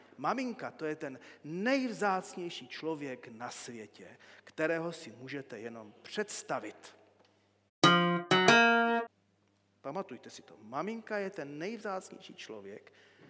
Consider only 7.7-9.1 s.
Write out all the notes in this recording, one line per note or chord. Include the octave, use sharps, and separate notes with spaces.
F3
F#3
A#3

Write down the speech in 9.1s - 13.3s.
Pamatujte si to. Maminka je ten nejvzácnější člověk,